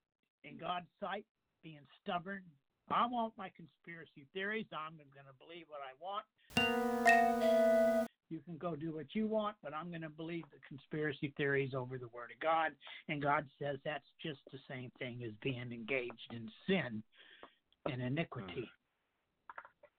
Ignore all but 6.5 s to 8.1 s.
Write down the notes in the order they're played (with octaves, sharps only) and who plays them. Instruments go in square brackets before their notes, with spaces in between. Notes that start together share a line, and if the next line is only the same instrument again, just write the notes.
[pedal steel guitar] A#3 B3 [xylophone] F7
[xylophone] F5 A#6 E7 [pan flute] F#5
[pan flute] E5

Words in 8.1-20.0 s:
You can go do what you want, but I'm going to believe the conspiracy theories over the Word of God. And God says that's just the same thing as being engaged in sin and iniquity.